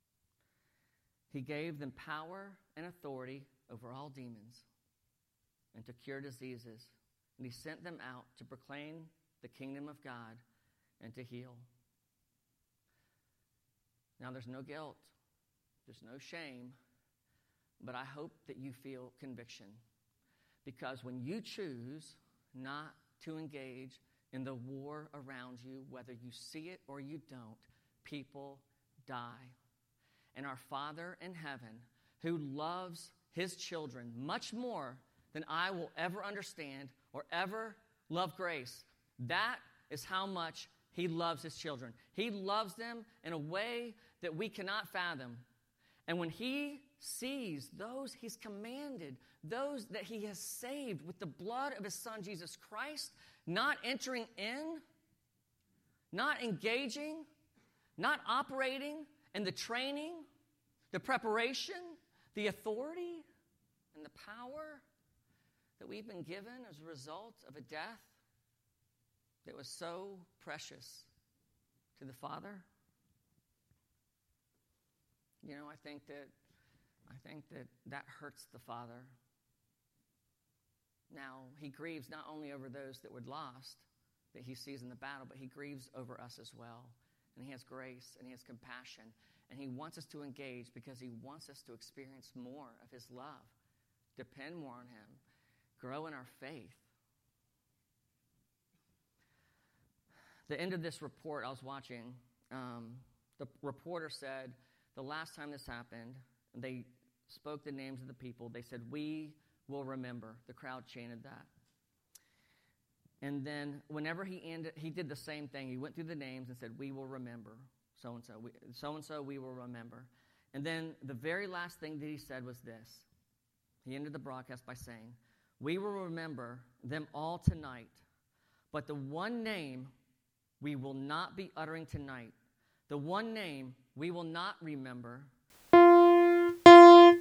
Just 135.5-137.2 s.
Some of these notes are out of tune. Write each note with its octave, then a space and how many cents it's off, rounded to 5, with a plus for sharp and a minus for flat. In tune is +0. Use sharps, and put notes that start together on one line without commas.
F4 -15
F4 -20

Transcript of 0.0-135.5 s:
He gave them power and authority over all demons and to cure diseases. And he sent them out to proclaim the kingdom of God and to heal. Now, there's no guilt, there's no shame but I hope that you feel conviction. Because when you choose not to engage in the war around you, whether you see it or you don't, people die. And our Father in heaven, who loves his children much more than I will ever understand or ever love grace, that is how much he loves his children. He loves them in a way that we cannot fathom. And when he sees those he's commanded, those that he has saved with the blood of his son Jesus Christ, not entering in, not engaging, not operating in the training, the preparation, the authority, and the power that we've been given as a result of a death that was so precious to the Father. You know, I think that I think that that hurts the Father. Now, he grieves not only over those that were lost that he sees in the battle, but he grieves over us as well. And he has grace and he has compassion. And he wants us to engage because he wants us to experience more of his love, depend more on him, grow in our faith. the end of this report I was watching, um, the reporter said, the last time this happened, they spoke the names of the people. They said, We will remember. The crowd chanted that. And then whenever he ended, he did the same thing. He went through the names and said, We will remember so and so. So and so, we will remember. And then the very last thing that he said was this. He ended the broadcast by saying, We will remember them all tonight, but the one name we will not be uttering tonight, the one name we will not remember,